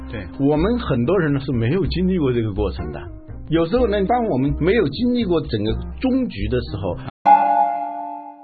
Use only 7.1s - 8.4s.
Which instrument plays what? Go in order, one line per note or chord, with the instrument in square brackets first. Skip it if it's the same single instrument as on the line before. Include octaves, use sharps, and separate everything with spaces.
[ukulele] D4 F5 G#5 A5